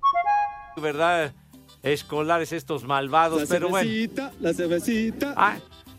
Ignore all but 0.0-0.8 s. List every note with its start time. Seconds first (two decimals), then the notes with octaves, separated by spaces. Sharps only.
0.03 C#6
0.14 F5
0.25 G#5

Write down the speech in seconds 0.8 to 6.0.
¿verdad? Escolares estos malvados, pero bueno. La cervecita. Ah,